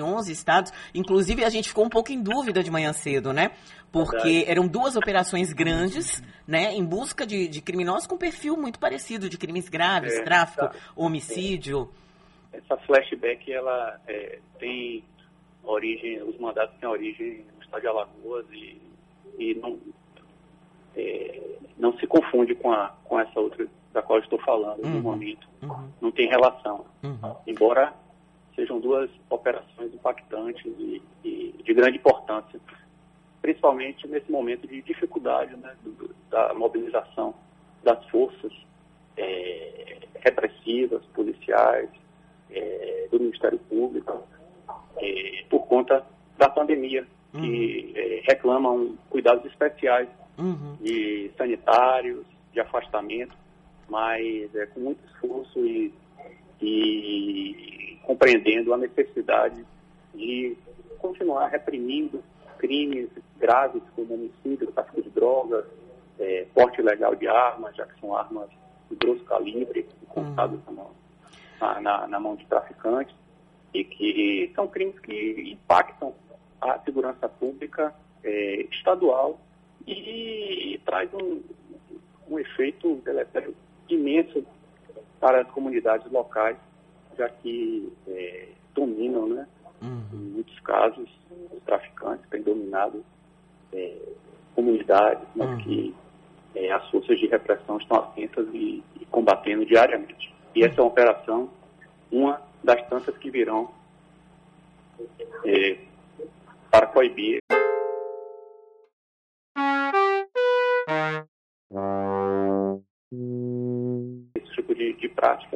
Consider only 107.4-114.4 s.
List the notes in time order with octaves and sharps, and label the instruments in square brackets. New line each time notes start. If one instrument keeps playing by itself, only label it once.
[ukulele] G#4 A4 C5 F5
[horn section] C#4
G4
B4
D#3
[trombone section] G2
[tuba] B2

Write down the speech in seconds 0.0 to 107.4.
em 11 estados. Inclusive, a gente ficou um pouco em dúvida de manhã cedo, né? Porque eram duas operações grandes, né? Em busca de, de criminosos com perfil muito parecido, de crimes graves, É, tráfico, tá. homicídio. Essa flashback, ela é, tem origem, os mandatos têm origem no estado de Alagoas e, e não, é, não se confunde com, a, com essa outra da qual estou falando Uhum. no momento. Uhum, Não tem relação. uhum. Embora sejam duas operações impactantes e, e de grande importância, principalmente nesse momento de dificuldade né, do- da mobilização das forças é, repressivas, policiais, é, do Ministério Público, é, por conta da pandemia, que é, reclamam cuidados especiais Uhum. de sanitários, de afastamento, mas é com muito esforço e, e compreendendo a necessidade de continuar reprimindo crimes graves como homicídio, tráfico de drogas, é, porte ilegal de armas, já que são armas de grosso calibre, encontradas na, na, na mão de traficantes, e que são crimes que impactam a segurança pública é, estadual e, traz um, um efeito deletério imenso para as comunidades locais, já que é, dominam, né? Uhum. Em muitos casos, os traficantes têm dominado é, comunidades, mas uhum. que é, as forças de repressão estão atentas e, e, combatendo diariamente. E essa é uma operação, uma das tantas que virão é, para coibir